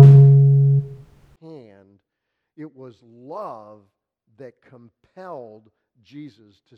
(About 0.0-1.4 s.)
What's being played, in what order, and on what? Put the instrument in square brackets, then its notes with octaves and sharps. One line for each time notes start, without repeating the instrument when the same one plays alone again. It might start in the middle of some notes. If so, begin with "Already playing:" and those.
Already playing: [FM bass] C#3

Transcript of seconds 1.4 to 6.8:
hand, it was love that compelled Jesus to